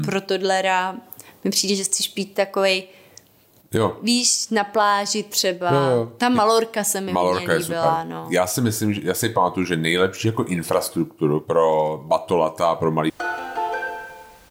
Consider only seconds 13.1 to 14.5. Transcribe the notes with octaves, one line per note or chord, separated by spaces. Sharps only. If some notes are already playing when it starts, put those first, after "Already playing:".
F4 A4 F#6
C4
F4 A4
C4 G6